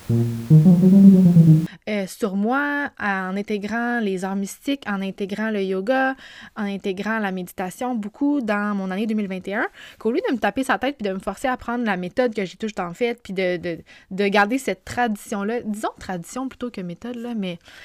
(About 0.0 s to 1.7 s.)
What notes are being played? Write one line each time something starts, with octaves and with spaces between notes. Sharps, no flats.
A#2
D#3
F#3
F3
F#3
G3
G3
F#3
F3
E3
D#3